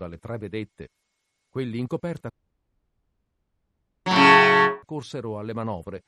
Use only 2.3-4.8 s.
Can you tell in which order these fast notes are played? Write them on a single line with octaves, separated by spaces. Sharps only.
F#3 A2 C#3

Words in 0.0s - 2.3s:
dalle tre vedette, quelli in coperta